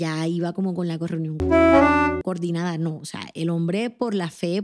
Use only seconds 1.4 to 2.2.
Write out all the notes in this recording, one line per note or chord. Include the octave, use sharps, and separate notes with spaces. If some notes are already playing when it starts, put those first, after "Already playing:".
Already playing: E2 C#4 F#4
E4
C#4
D4